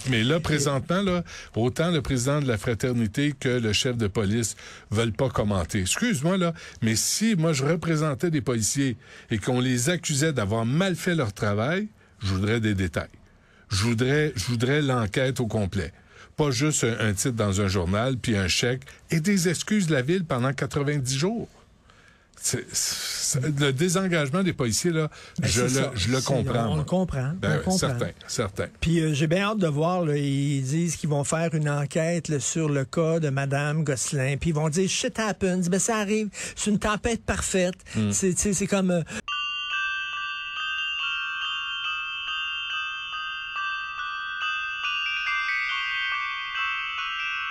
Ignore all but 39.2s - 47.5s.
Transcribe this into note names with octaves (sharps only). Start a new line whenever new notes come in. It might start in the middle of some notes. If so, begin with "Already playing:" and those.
D6 F#6 F7 G7
D6 G6 E7 F#7
D6 G6
D#6 G6 F7 G7
F7 G7
C#6 F6 E7 F#7
D#6 G6 F7 G7
D#6 G6 E7 F#7
D#6 G6 F7 G7
D#6 G6 E7 F#7
D#6 G6
D6 G6
D6 F#6
D#6 G6 E7 F#7
D6 F#6 D#7 F7
D7 E7
D#7
D6 G6 C7 D7
B6 C#7
C#6 F#6 F7 G7
D6 G6
C#6 E6 G6 E7 F#7
C#6 F#6 D#7 F7
D7 E7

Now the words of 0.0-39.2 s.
Mais là, présentement, là, autant le président de la fraternité que le chef de police veulent pas commenter. Excuse-moi, là, mais si moi je représentais des policiers et qu'on les accusait d'avoir mal fait leur travail, je voudrais des détails. Je voudrais, je voudrais l'enquête au complet. Pas juste un, titre dans un journal, puis un chèque, et des excuses de la ville pendant 90 jours. Le désengagement des policiers, là, Ben, je, le, ça. je le comprends. On le comprend. Ben on comprend. certain, certain. Puis euh, j'ai bien hâte de voir, là, ils disent qu'ils vont faire une enquête là, sur le cas de Madame Gosselin. Puis ils vont dire shit happens, ben ça arrive, c'est une tempête parfaite. Hmm. C'est comme euh,